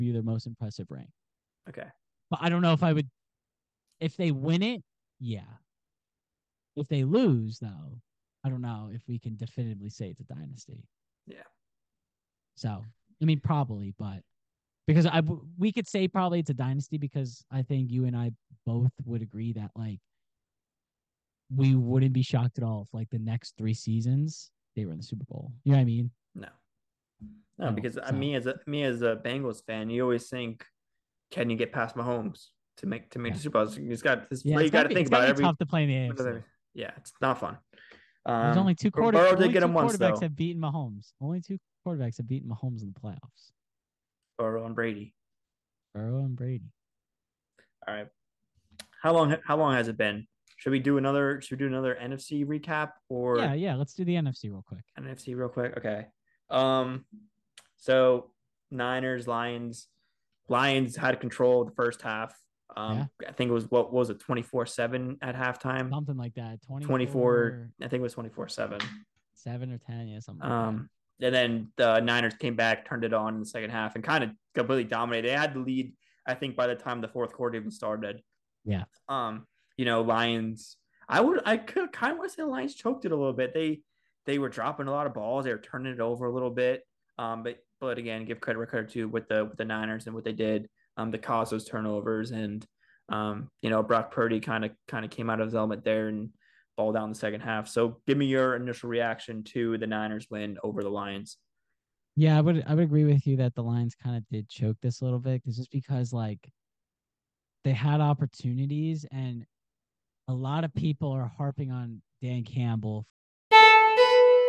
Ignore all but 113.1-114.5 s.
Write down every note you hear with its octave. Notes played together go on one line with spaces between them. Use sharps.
A4
B4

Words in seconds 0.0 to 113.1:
be their most impressive ring. okay, But I don't know if I would. If they win it, yeah. If they lose, though, I don't know if we can definitively say it's a dynasty. Yeah. So I mean, probably, but because I we could say probably it's a dynasty because I think you and I both would agree that like we wouldn't be shocked at all if like the next three seasons they were in the Super Bowl. You know what I mean? no, no, No, because so- me as a me as a Bengals fan, you always think, can you get past Mahomes to make to make Yeah. the Super Bowl? You just got this. Yeah, you it's got be- think about every. tough to play in the AFC. Yeah, it's not fun. There's Um, only two quarter- only two once, quarterbacks though. have beaten Mahomes. Only two quarterbacks have beaten Mahomes in the playoffs. Burrow and Brady. Burrow and Brady. All right. How long? How long has it been? Should we do another? Should we do another NFC recap or Yeah, yeah. Let's do the NFC real quick. NFC real quick? Okay. Um. So Niners, Lions, Lions had control of the first half. Um, I think it was what, what was it, twenty four seven at halftime. Something like that. 24, 24 I think it was 24 7. seven or ten. Yeah, something. Like Um, and then the Niners came back, turned it on in the second half, and kind of completely dominated. They had the lead, I think, by the time the fourth quarter even started. Yeah. Um, you know, Lions. I would, I could kind of want to say the Lions choked it a little bit. They, they were dropping a lot of balls. They were turning it over a little bit. Um, but, but again, give credit where credit to with the with the Niners and what they did. Um, to cause those turnovers and, um, you know, Brock Purdy kind of kind of came out of his element there and ball down the second half. So give me your initial reaction to the Niners win over the Lions. Yeah, I would I would agree with you that the Lions kind of did choke this a little bit bit, 'cause just because like they had opportunities and a lot of people are harping on Dan Campbell